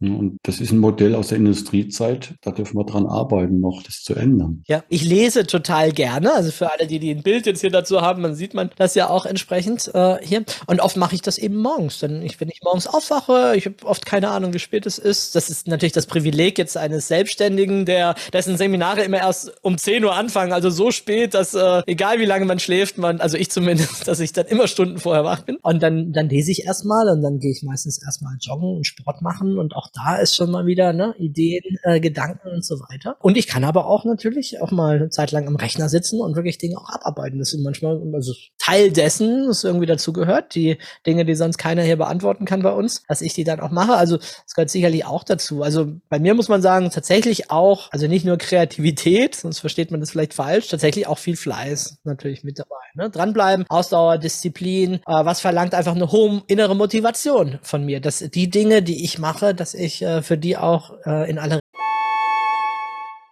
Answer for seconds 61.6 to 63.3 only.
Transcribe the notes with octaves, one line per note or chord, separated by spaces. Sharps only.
A5 C#6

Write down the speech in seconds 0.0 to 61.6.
Und das ist ein Modell aus der Industriezeit, da dürfen wir dran arbeiten, noch das zu ändern. Ja, ich lese total gerne, also für alle, die, die ein Bild jetzt hier dazu haben, dann sieht man das ja auch entsprechend äh, hier. Und oft mache ich das eben morgens, denn ich, wenn ich morgens aufwache, ich habe oft keine Ahnung, wie spät es ist. Das ist natürlich das Privileg jetzt eines Selbstständigen, der dessen Seminare immer erst um 10 Uhr anfangen, also so spät, dass äh, egal wie lange man schläft, man, also ich zumindest, dass ich dann immer Stunden vorher wach bin. Und dann, dann lese ich erstmal und dann gehe ich meistens erstmal joggen und Sport machen und auch da ist schon mal wieder ne, Ideen, äh, Gedanken und so weiter. Und ich kann aber auch natürlich auch mal eine Zeit lang am Rechner sitzen und wirklich Dinge auch abarbeiten. Das sind manchmal, also Teil dessen, was irgendwie dazu gehört, die Dinge, die sonst keiner hier beantworten kann bei uns, dass ich die dann auch mache. Also das gehört sicherlich auch dazu. Also bei mir muss man sagen, tatsächlich auch, also nicht nur Kreativität, sonst versteht man das vielleicht falsch, falsch. Tatsächlich auch viel Fleiß natürlich mit dabei. Ne? Dranbleiben, Ausdauer, Disziplin, äh, was verlangt einfach eine hohe innere Motivation von mir. Dass die Dinge, die ich mache, dass ich äh, für die auch äh, in aller